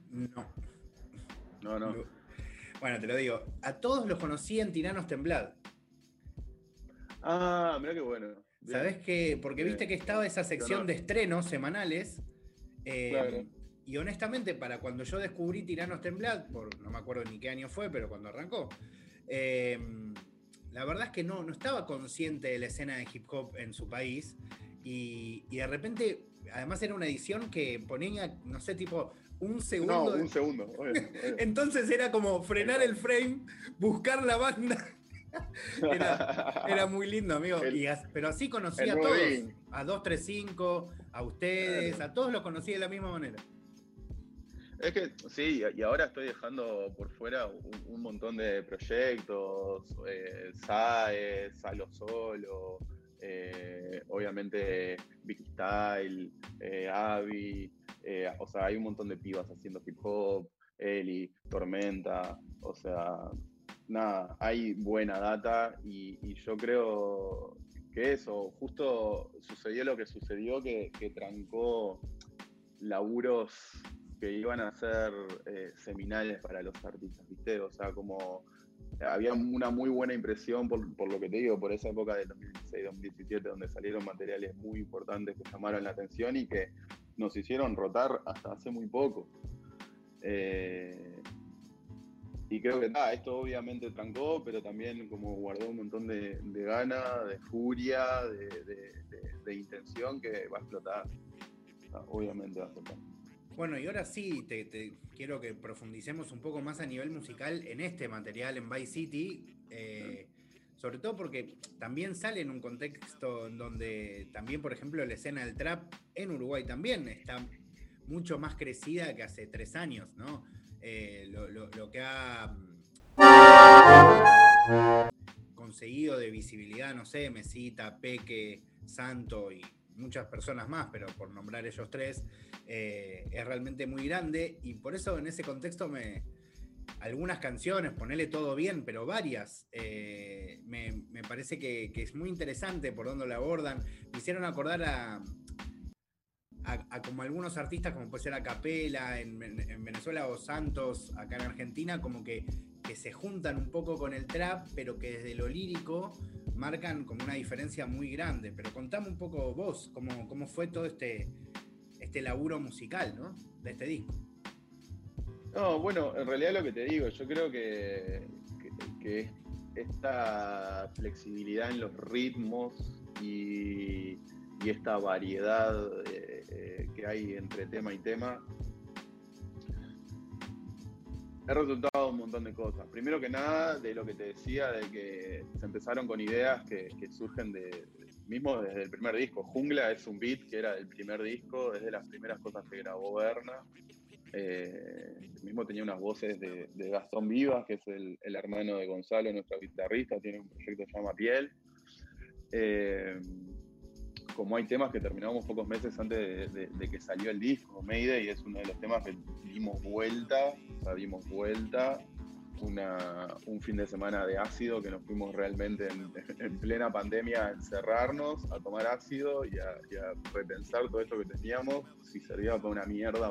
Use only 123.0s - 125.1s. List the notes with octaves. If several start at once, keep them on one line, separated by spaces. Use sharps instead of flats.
C4 C#4 G4 D5 A#5
G2 D3 F4
A3
G#5
A#2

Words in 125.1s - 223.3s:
conseguido de visibilidad, no sé, Mesita, Peque, Santo y muchas personas más, pero por nombrar ellos tres, eh, es realmente muy grande y por eso en ese contexto me, algunas canciones, ponerle todo bien, pero varias, eh, me, parece que, es muy interesante por dónde la abordan. Me hicieron acordar a, a, como algunos artistas, como puede ser a Capela en, Venezuela o Santos acá en Argentina, como que, que se juntan un poco con el trap, pero que desde lo lírico marcan como una diferencia muy grande. Pero contame un poco vos, cómo, cómo fue todo este, este laburo musical, ¿no? De este disco. No, bueno, en realidad lo que te digo, yo creo que, esta flexibilidad en los ritmos y, esta variedad eh, eh, que hay entre tema y tema He resultado un montón de cosas. Primero que nada, de lo que te decía, de que se empezaron con ideas que, surgen de, mismo desde el primer disco. Jungla es un beat que era del primer disco, es de las primeras cosas que grabó Berna. Eh, mismo tenía unas voces de, Gastón Vivas, que es el, hermano de Gonzalo, nuestro guitarrista, tiene un proyecto que se llama Piel. Eh, como hay temas que terminamos pocos meses antes de, que salió el disco, Mayday es uno de los temas que dimos vuelta, o sea, dimos vuelta un fin de semana de ácido que nos fuimos realmente en, plena pandemia a encerrarnos, a tomar ácido y a, repensar todo esto que teníamos, si servía para una mierda